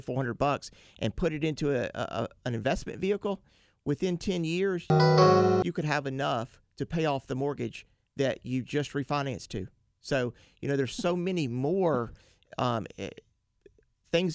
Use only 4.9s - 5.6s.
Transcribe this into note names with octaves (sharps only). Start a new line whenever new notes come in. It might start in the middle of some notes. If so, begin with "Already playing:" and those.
Already playing: F#2 D#3
B4
G#2 F#3 C#5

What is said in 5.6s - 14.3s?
you could have enough to pay off the mortgage that you just refinanced to. So you know, there's so many more. Um, things